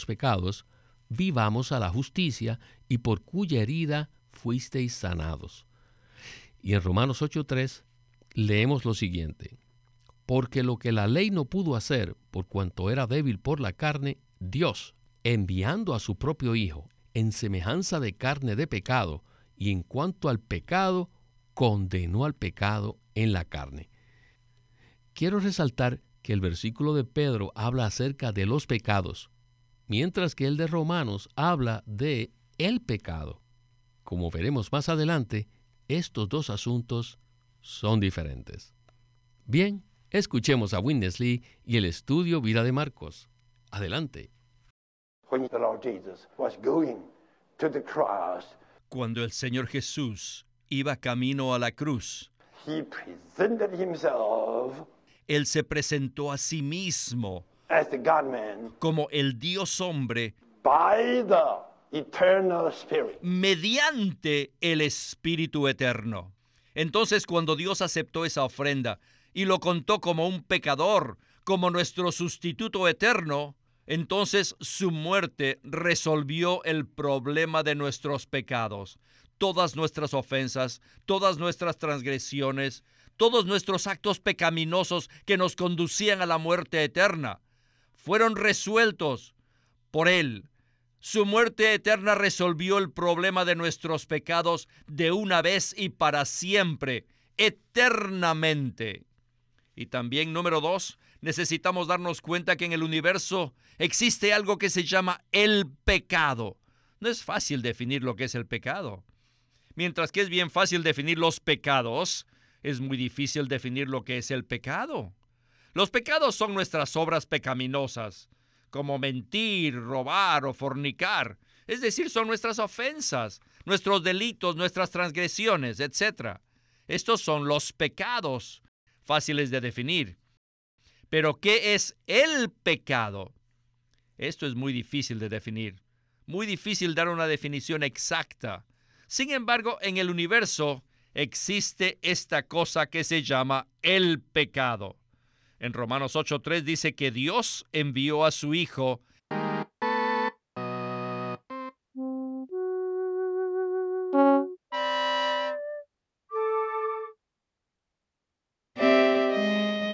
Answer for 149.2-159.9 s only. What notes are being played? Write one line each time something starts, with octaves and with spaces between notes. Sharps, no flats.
D#3 G3 G#3 A#3
A3 B3 A4 B4 A5 C#6
B2 F#3 D#5
C4
C4
F#4
C#4
C4 D5 B5
A4 D6
C4 G4 D5 E5
G#3 D#5